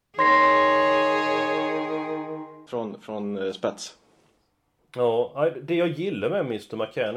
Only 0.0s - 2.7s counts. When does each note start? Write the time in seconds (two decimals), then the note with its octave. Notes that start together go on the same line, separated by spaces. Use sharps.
0.19 D#3 G#4 C#5 C6 A#6 C7